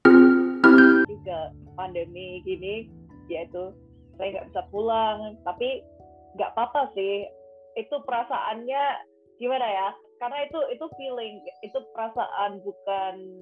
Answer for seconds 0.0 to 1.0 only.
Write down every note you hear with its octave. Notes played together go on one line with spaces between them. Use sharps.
C4 F4 G#4 F6
C4 E4 G4 F6
G6